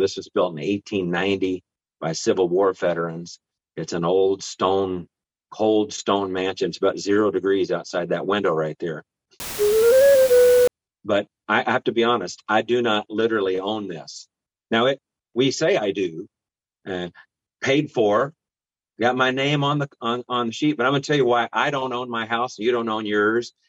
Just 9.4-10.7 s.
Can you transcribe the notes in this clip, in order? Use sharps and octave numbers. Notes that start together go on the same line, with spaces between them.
G#4
A4
A#4
C5
C#5
C5
B4